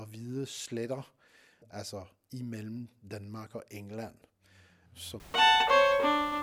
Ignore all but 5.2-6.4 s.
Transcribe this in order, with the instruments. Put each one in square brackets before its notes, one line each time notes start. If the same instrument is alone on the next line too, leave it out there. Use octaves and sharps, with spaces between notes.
[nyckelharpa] F#5 A5
C5 C#5
D4